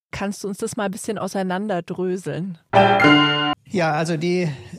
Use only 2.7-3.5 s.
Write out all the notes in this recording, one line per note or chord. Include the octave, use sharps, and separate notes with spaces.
A#1 G3 D5 G5 E7
D3 F6 C7